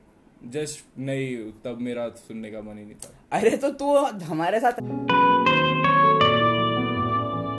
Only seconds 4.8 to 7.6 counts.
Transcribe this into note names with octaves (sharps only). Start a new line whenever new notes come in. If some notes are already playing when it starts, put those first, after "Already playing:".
Already playing: B2 G#3
C#4
F#3 B4
A#3
D#3 C5
C4
F#3 C#5
A3
A#2 D5
E4
F#3
B3
A2
C#4
E3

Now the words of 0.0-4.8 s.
just नहीं तब मेरा सुनने का मन ही नहीं था। अरे तो तू हमारे साथ